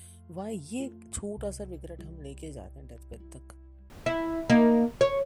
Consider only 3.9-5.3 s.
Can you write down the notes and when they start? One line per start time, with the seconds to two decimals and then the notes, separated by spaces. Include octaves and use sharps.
4.06 E4
4.50 A#3 D#4
5.01 C#5